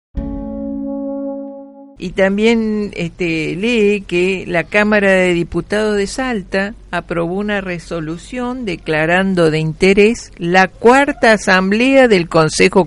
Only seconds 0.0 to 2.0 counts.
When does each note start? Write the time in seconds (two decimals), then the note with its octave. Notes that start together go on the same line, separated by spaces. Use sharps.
0.17 A3 C#4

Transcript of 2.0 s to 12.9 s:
y también este, lee que la Cámara de Diputados de Salta aprobó una resolución declarando de interés la cuarta asamblea del Consejo